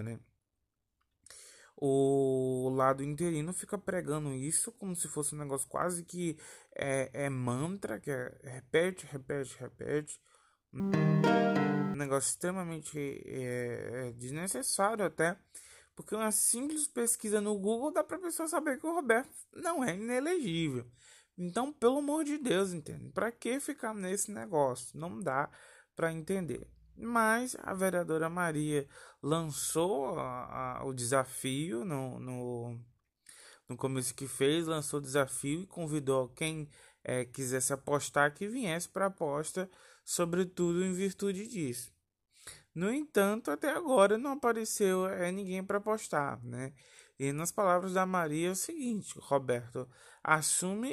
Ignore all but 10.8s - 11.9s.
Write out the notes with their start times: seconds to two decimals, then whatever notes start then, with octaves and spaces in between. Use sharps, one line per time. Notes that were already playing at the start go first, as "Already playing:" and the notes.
Already playing: G3
10.93 D#3
11.24 A#3 D#4 A#4
11.56 D3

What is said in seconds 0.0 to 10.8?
né? O lado interino fica pregando isso como se fosse um negócio quase que é, é mantra, que é repete, repete, repete um